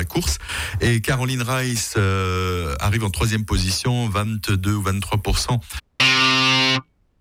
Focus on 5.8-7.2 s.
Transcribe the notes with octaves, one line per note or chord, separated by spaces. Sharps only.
C3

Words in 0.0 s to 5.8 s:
course. Et Caroline Rice euh, arrive en troisième position, 22 ou 23%